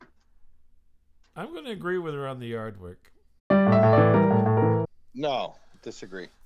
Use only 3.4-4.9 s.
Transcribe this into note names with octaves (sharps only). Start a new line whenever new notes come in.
G3 D5
A2
E5
A2
E3 D5
G3 A#4
A2
A2
A#4
E3